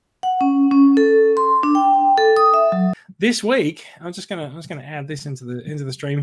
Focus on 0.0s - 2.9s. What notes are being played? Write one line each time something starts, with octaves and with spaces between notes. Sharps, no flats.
F#5
C#4
C#4
A4
C6
D4
G5
A4
D#6
E5
F#3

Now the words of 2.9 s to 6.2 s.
this week, I'm just gonna I'm just gonna add this into the into the stream